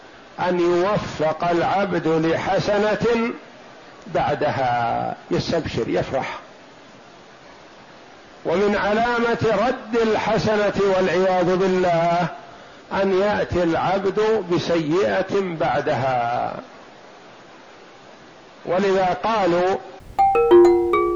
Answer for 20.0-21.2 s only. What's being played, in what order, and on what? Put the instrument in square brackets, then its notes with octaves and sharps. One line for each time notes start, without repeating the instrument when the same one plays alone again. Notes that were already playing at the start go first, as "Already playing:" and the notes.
[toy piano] G5
A#4
F4
F#5
G#4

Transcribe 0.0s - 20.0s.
أن يوفق العبد لحسنة بعدها. يستبشر يفرح. ومن علامة رد الحسنة والعياذ بالله أن يأتي العبد بسيئة بعدها. ولذا قالوا